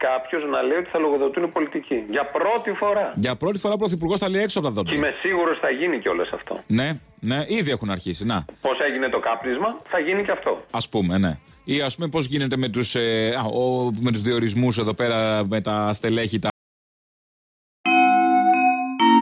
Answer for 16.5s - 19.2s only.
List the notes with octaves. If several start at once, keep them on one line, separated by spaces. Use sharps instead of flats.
G#3 C4 E4 F#5
C4
A#3 C#4 E4 A#5